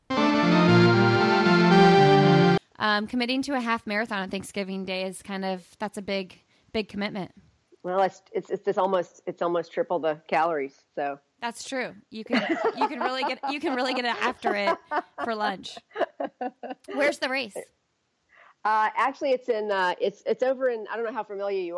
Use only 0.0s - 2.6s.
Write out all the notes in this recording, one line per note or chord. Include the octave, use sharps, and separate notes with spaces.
C4
A3 D4
D4
F3
D#4
A#2 F4
G3
A3
F3
G3 G4
D3
F3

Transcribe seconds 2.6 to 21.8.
Um, committing to a half marathon on Thanksgiving Day is kind of that's a big big commitment. Well, it's it's it's, it's almost it's almost triple the calories. So that's true. You can you can really get you can really get after it for lunch. Where's the race? Uh, actually, it's in uh, it's it's over in I don't know how familiar you